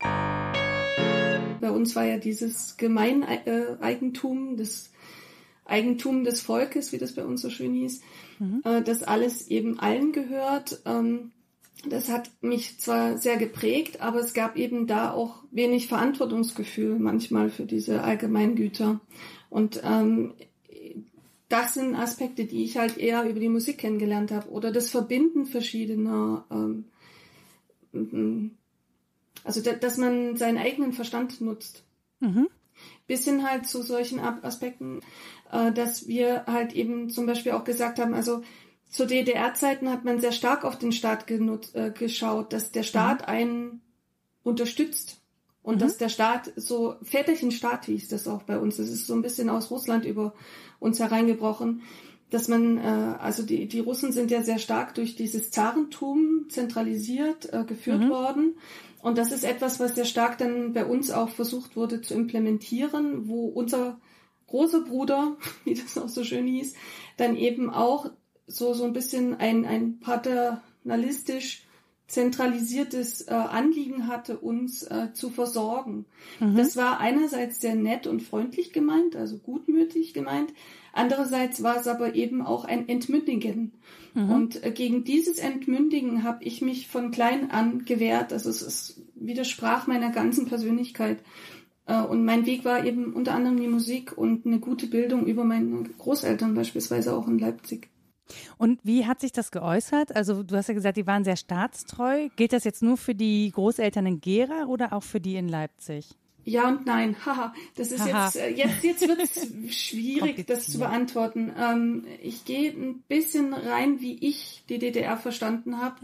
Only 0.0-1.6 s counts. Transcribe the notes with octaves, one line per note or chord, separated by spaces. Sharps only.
G1 A#5 D7
C#5
C#3 F3 A3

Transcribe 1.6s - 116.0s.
Bei uns war ja dieses Gemeineigentum, das Eigentum des Volkes, wie das bei uns so schön hieß, mhm. äh, das alles eben allen gehört. Ähm, das hat mich zwar sehr geprägt, aber es gab eben da auch wenig Verantwortungsgefühl manchmal für diese Allgemeingüter. Und ähm, das sind Aspekte, die ich halt eher über die Musik kennengelernt habe. Oder das Verbinden verschiedener, ähm, also dass man seinen eigenen Verstand nutzt. Mhm. Bis hin halt zu solchen Aspekten, äh, dass wir halt eben zum Beispiel auch gesagt haben, also zu DDR-Zeiten hat man sehr stark auf den Staat genutzt, äh, geschaut, dass der Staat mhm. einen unterstützt und mhm. dass der Staat so Väterchenstaat hieß das auch bei uns. Das ist so ein bisschen aus Russland über uns hereingebrochen, dass man äh, also die die Russen sind ja sehr stark durch dieses Zarentum zentralisiert äh, geführt mhm. worden und das ist etwas, was sehr stark dann bei uns auch versucht wurde zu implementieren, wo unser großer Bruder, wie das auch so schön hieß, dann eben auch so, so ein bisschen ein, ein paternalistisch zentralisiertes äh, Anliegen hatte, uns äh, zu versorgen. Mhm. Das war einerseits sehr nett und freundlich gemeint, also gutmütig gemeint. Andererseits war es aber eben auch ein Entmündigen. Mhm. Und äh, gegen dieses Entmündigen habe ich mich von klein an gewehrt. Also es, es widersprach meiner ganzen Persönlichkeit. Äh, und mein Weg war eben unter anderem die Musik und eine gute Bildung über meine Großeltern beispielsweise auch in Leipzig. Und wie hat sich das geäußert? Also du hast ja gesagt, die waren sehr staatstreu. Gilt das jetzt nur für die Großeltern in Gera oder auch für die in Leipzig? Ja und nein. Haha, das ist jetzt, äh, jetzt, jetzt wird es schwierig, das zu beantworten. Ähm, ich gehe ein bisschen rein, wie ich die DDR verstanden habe.